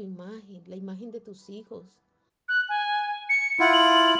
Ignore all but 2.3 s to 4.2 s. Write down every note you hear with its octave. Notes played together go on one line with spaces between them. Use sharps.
F#6
G#5
C#7
E4 F4 F#5
F#7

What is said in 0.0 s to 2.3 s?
imagen, la imagen de tus hijos.